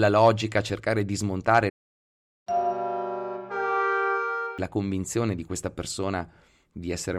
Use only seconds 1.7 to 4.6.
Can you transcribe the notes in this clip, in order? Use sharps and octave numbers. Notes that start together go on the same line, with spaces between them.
B2 G3 F5
G4 A#4